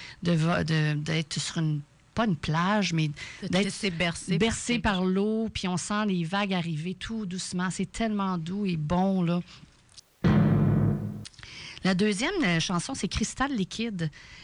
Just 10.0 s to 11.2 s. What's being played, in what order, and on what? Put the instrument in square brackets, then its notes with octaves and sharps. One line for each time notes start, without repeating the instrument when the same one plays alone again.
[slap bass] A1 G#2 D3 F3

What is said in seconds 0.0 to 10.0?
d'être sur une pas une plage, mais d'être bercé, bercé par l'eau, puis on sent les vagues arriver tout doucement. C'est tellement doux et bon, là.